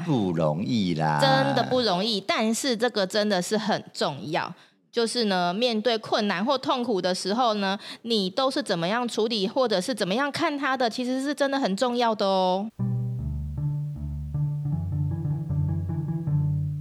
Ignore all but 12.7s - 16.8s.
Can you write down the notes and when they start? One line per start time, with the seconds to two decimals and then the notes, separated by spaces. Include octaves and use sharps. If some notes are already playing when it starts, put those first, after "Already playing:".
12.79 B2 G3
13.19 D2
13.58 D3
13.96 D2
14.34 D3
14.65 D3
14.72 F#2 E3
14.92 D3
15.11 D3 E3
15.25 D3
15.30 E3
15.49 F#2 D3
15.69 E3
15.89 D3 E3
16.08 E3
16.27 F#2 D3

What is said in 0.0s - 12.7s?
不容易啦，真的不容易。但是这个真的是很重要，就是呢，面对困难或痛苦的时候呢，你都是怎么样处理，或者是怎么样看他的，其实是真的很重要的哦。